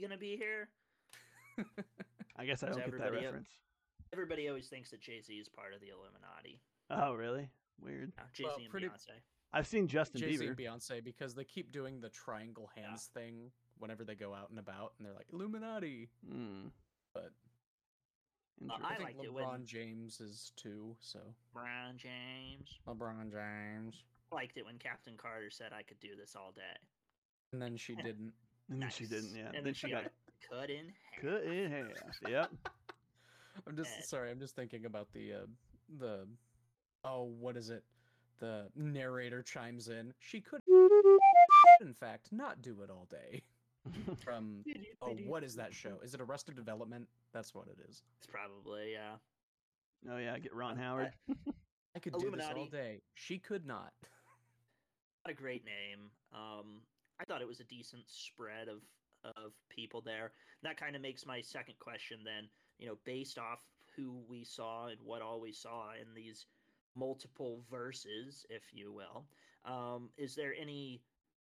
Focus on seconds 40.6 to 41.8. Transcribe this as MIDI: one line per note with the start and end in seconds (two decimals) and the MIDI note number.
40.69 40.87 66
40.89 41.00 68
41.03 41.19 67
41.20 41.34 79
41.34 41.43 77
41.50 41.63 86
41.65 41.74 77